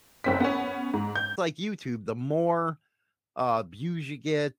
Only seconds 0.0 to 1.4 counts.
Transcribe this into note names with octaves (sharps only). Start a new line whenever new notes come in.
F#1 C4 B6
B3 C#4
G#2
G6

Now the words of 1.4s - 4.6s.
like YouTube, the more uh views you get,